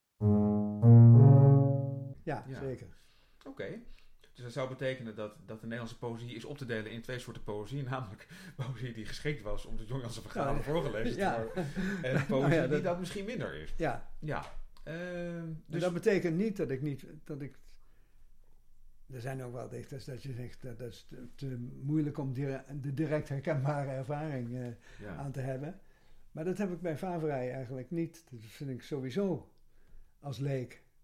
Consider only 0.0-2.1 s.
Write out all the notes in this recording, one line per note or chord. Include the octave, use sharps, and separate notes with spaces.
G#2
A#2
C#3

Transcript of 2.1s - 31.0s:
Ja, Ja. zeker. Oké. Dus dat zou betekenen dat, dat de Nederlandse poëzie is op te delen in twee soorten poëzie. Namelijk poëzie die geschikt was om de Jongjanse verhalen Ja. voorgelezen te Ja. worden. En poëzie Nou ja, die dat- misschien minder is. Ja, Ja. Ehm, dus dus dat betekent niet dat ik niet... Dat ik, er zijn ook wel dichters dat je zegt... dat, dat is te, te moeilijk om dire- de direct herkenbare ervaring eh, ja. aan te hebben. Maar dat heb ik bij Faverij eigenlijk niet. Dat vind ik sowieso als leek